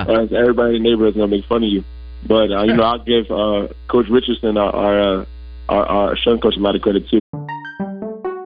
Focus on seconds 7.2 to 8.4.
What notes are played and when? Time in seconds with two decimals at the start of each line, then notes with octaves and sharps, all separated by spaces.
7.33 D3
7.49 A#5
7.65 G6
7.80 G3
8.02 A3
8.25 F#4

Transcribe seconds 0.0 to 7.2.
uh, everybody in the neighborhood's gonna make fun of you. But uh, you know, I'll give uh, Coach Richardson, our our, uh, our our strength coach, a lot of credit too.